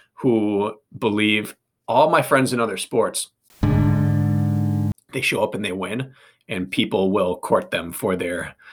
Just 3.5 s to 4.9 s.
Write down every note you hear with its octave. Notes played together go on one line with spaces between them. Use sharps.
G#2 D3